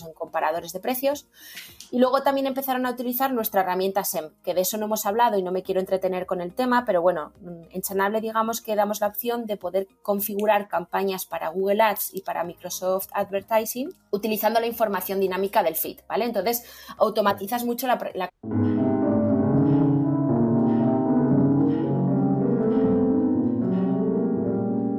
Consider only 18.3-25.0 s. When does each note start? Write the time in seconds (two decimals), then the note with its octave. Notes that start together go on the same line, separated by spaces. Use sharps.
18.43 A2
18.51 G#2 B3
18.77 C3
19.02 A2 D4
19.15 G#2
19.28 G2 C3
19.41 C#3
19.53 D3 D#3
19.60 C#3
19.68 D3
19.79 D#3
20.04 E4
20.28 A#2 C#3
20.42 D3
20.55 C3 D#3
20.80 C3
21.05 D3 B3
21.19 C#3
21.31 G2 G3
21.43 D#3
21.56 E3 A#3
21.74 E3
21.82 C#3
21.90 F#3
22.07 G3 C4
22.24 G#3
22.33 C3 B3
22.41 A#3
22.58 A3 B3
22.71 C4
22.83 G2 B3
23.09 B3 D#4
23.34 A#2
23.60 C3 F#3
23.75 G3
23.86 C3 G#3
23.98 A3
24.10 A#3 E4
24.36 A#2
24.44 G3
24.62 C#4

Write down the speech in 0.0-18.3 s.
en comparadores de precios. Y luego también empezaron a utilizar nuestra herramienta SEM, que de eso no hemos hablado y no me quiero entretener con el tema, pero bueno, en Chanable digamos que damos la opción de poder configurar campañas para Google Ads y para Microsoft Advertising utilizando la información dinámica del feed, ¿vale? Entonces automatizas mucho la,